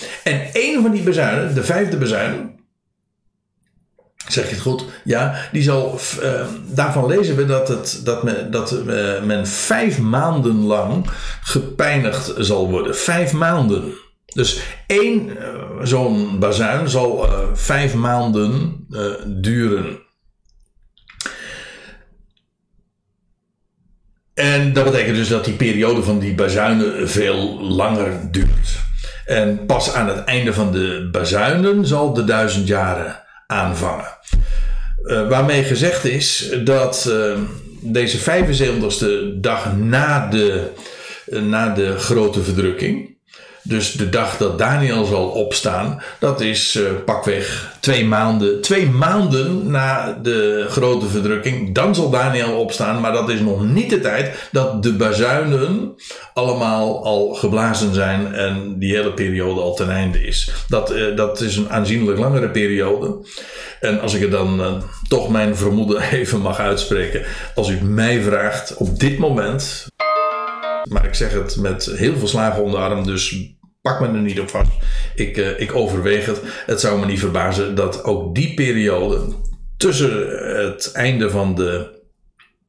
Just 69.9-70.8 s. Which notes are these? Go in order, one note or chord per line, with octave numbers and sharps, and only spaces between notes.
D#4 C6
A4
A#3
A#3
D#4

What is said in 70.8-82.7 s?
maar ik zeg het met heel veel slagen onder arm, dus pak me er niet op vast. Ik, uh, ik overweeg het. Het zou me niet verbazen dat ook die periode tussen het einde van de.